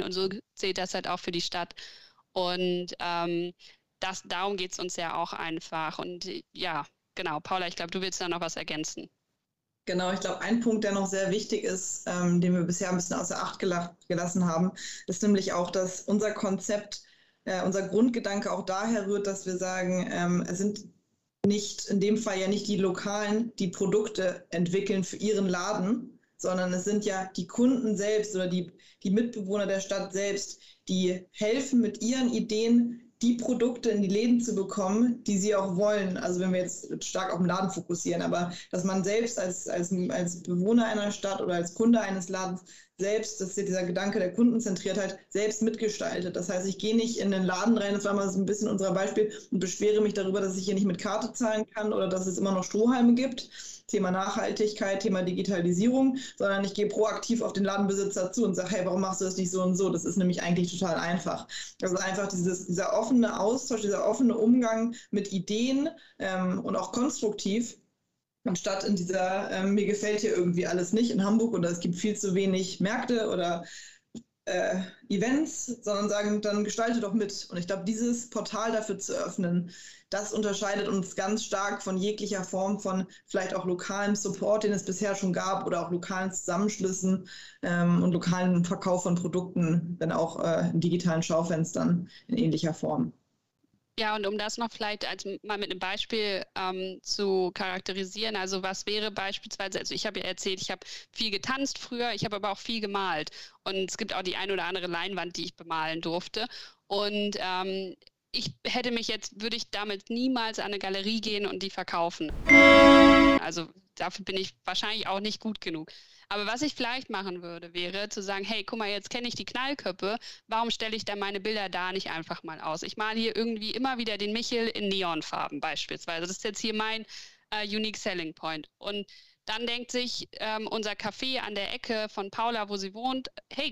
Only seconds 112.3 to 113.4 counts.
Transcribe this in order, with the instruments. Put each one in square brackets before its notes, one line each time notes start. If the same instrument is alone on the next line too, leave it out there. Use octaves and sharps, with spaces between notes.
[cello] C#4 E4 [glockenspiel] C7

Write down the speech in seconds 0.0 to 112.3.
Und so zählt das halt auch für die Stadt. Und ähm, das, darum geht es uns ja auch einfach. Und ja, genau, Paula, ich glaube, du willst da noch was ergänzen. Genau, ich glaube, ein Punkt, der noch sehr wichtig ist, ähm, den wir bisher ein bisschen außer Acht gelassen haben, ist nämlich auch, dass unser Konzept, äh, unser Grundgedanke auch daher rührt, dass wir sagen, ähm, es sind nicht, in dem Fall ja nicht die Lokalen, die Produkte entwickeln für ihren Laden, sondern es sind ja die Kunden selbst oder die, die Mitbewohner der Stadt selbst, die helfen mit ihren Ideen, die Produkte in die Läden zu bekommen, die sie auch wollen. Also wenn wir jetzt stark auf den Laden fokussieren, aber dass man selbst als, als, als Bewohner einer Stadt oder als Kunde eines Ladens selbst, das ist ja dieser Gedanke der Kundenzentriertheit, selbst mitgestaltet. Das heißt, ich gehe nicht in den Laden rein, das war mal so ein bisschen unser Beispiel, und beschwere mich darüber, dass ich hier nicht mit Karte zahlen kann oder dass es immer noch Strohhalme gibt. Thema Nachhaltigkeit, Thema Digitalisierung, sondern ich gehe proaktiv auf den Ladenbesitzer zu und sage, hey, warum machst du das nicht so und so? Das ist nämlich eigentlich total einfach. Also einfach dieses, dieser offene Austausch, dieser offene Umgang mit Ideen ähm, und auch konstruktiv anstatt in dieser, ähm, mir gefällt hier irgendwie alles nicht in Hamburg oder es gibt viel zu wenig Märkte oder äh, Events, sondern sagen, dann gestalte doch mit. Und ich glaube, dieses Portal dafür zu öffnen, das unterscheidet uns ganz stark von jeglicher Form von vielleicht auch lokalem Support, den es bisher schon gab, oder auch lokalen Zusammenschlüssen ähm, und lokalen Verkauf von Produkten, wenn auch äh, in digitalen Schaufenstern in ähnlicher Form. Ja, und um das noch vielleicht als mal mit einem Beispiel ähm, zu charakterisieren, also was wäre beispielsweise, also ich habe ja erzählt, ich habe viel getanzt früher, ich habe aber auch viel gemalt. Und es gibt auch die ein oder andere Leinwand, die ich bemalen durfte. Und ähm, ich hätte mich jetzt, würde ich damit niemals an eine Galerie gehen und die verkaufen.